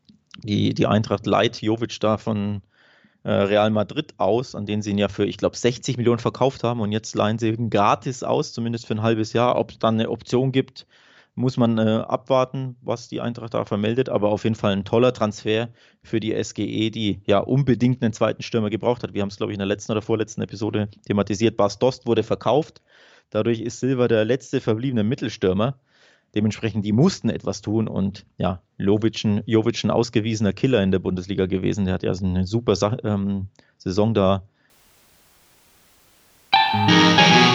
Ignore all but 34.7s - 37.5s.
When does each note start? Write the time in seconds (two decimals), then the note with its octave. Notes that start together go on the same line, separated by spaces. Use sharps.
36.54 G5 A5
36.73 G#2
36.88 F2 D#4 G#4 A#4
37.18 E3 G3 C#5 D#5 G#5
37.30 B2 F#4 G#5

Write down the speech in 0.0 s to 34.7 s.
die, die Eintracht leiht Jovic da von äh, Real Madrid aus, an denen sie ihn ja für, ich glaube, 60 Millionen verkauft haben und jetzt leihen sie ihn gratis aus, zumindest für ein halbes Jahr. Ob es dann eine Option gibt, muss man äh, abwarten, was die Eintracht da vermeldet, aber auf jeden Fall ein toller Transfer für die SGE, die ja unbedingt einen zweiten Stürmer gebraucht hat. Wir haben es, glaube ich, in der letzten oder vorletzten Episode thematisiert. Bas Dost wurde verkauft. Dadurch ist Silva der letzte verbliebene Mittelstürmer. Dementsprechend, die mussten etwas tun und ja, Jovic ein ausgewiesener Killer in der Bundesliga gewesen. Der hat ja eine super Sa ähm, Saison da